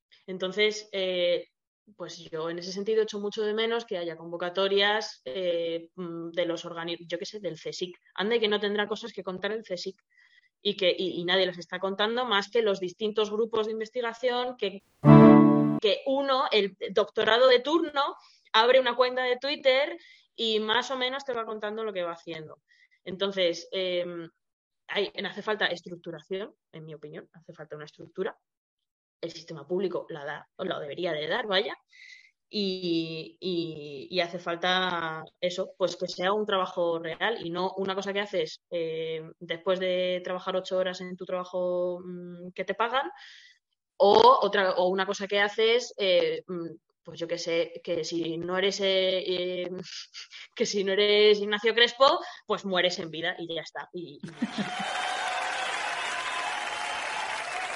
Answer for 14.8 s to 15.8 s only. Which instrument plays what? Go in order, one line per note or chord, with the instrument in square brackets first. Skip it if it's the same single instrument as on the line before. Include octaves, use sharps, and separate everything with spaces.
[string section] D3 A3 E4